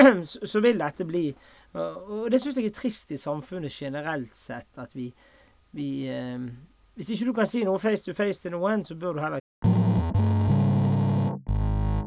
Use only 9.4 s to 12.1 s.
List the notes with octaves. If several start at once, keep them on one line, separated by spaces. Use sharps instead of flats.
A2 F3 F#3
E2
G2 A3
G#2 C#3 G3
G#1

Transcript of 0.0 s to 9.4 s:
så vil dette bli Og det syns jeg er trist i samfunnet generelt sett, at vi, vi eh, Hvis ikke du kan si noe face to face til noen, så bør du heller